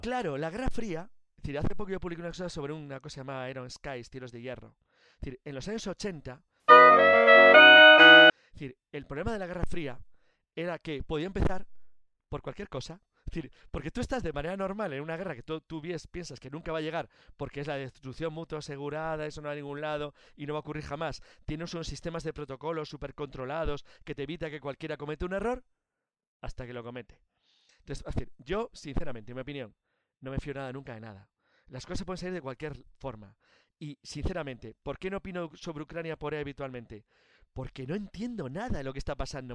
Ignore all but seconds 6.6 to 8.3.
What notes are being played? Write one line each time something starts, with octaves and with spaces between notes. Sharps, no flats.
F#2 B4 D#5
A#3
C#5 E5
A#3
C#5 E5
F#2
D#4 D#5 F#5
D#4
E3 D#5 F#5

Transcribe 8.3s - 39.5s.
es decir, el problema de la Guerra Fría era que podía empezar por cualquier cosa, decir, porque tú estás de manera normal en una guerra que tú, tú piensas que nunca va a llegar porque es la destrucción mutua asegurada, eso no va a ningún lado y no va a ocurrir jamás. Tienes unos sistemas de protocolos súper controlados que te evita que cualquiera cometa un error hasta que lo comete. Entonces, es decir, yo, sinceramente, en mi opinión, no me fío nada nunca de nada. Las cosas pueden salir de cualquier forma. Y, sinceramente, ¿por qué no opino sobre Ucrania por ahí habitualmente? Porque no entiendo nada de lo que está pasando.